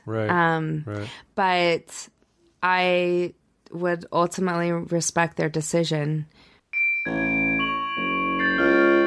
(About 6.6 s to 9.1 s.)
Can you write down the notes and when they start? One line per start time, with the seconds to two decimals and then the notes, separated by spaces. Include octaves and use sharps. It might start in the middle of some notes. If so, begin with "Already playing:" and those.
6.73 D7
7.05 A1 G#6
7.59 C#6 F7 F#7
7.96 F#1
8.39 G6 A6 C7
8.58 C#2 F6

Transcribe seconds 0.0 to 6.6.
Right. Um right. but I would ultimately respect their decision.